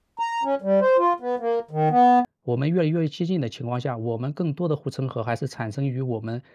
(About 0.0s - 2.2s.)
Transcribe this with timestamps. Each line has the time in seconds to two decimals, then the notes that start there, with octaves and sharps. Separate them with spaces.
0.19 A#5
0.43 C#4
0.62 G3
0.81 C5
0.98 F4
1.20 B3
1.39 A#3
1.71 D#3
1.90 B3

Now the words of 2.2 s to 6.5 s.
我们越来越接近的情况下，我们更多的护城河还是产生于我们